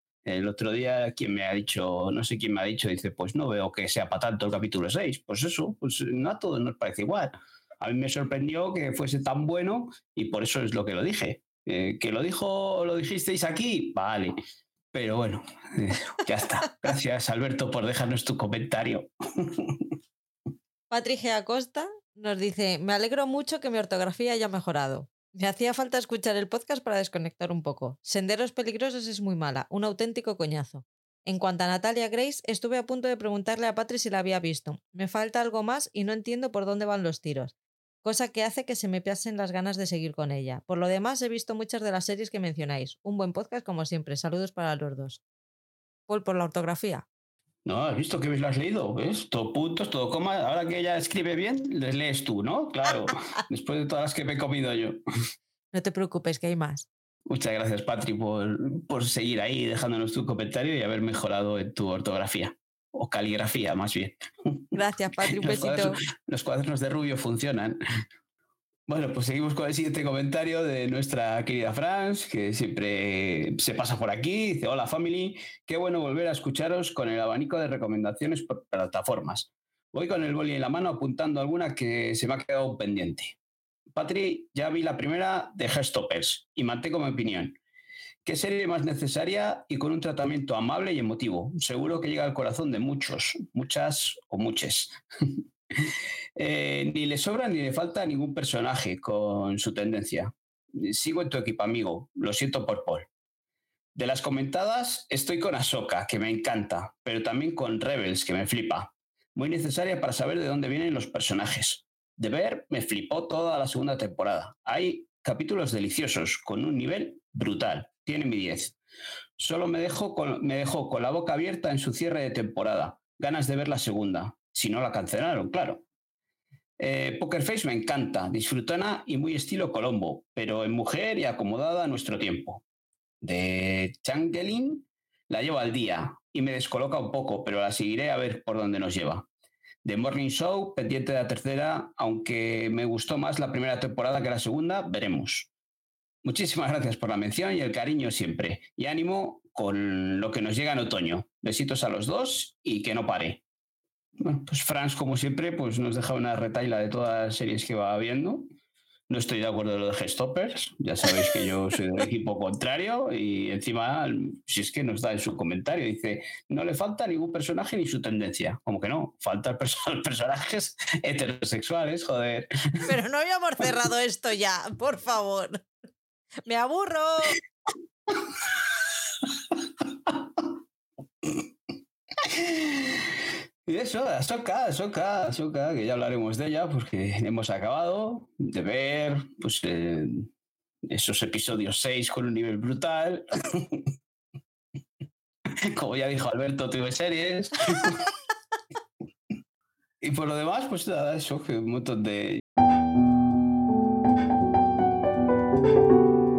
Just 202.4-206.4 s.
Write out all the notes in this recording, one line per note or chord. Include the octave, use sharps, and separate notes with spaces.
E2 G5
B2
B2
A3
E2 G5
G5
F#3
G5
F#3 F#5
D5
E2
B4
C#3 G4
A4
G4
B3 F#4